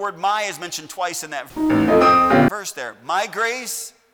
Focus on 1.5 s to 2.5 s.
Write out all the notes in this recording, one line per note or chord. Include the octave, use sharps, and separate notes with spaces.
D#4
A1
F2 A4 D#5
C4 D#6 D7
A#1 D3 B3 C#4 G4 F5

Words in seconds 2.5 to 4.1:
verse there. My grace,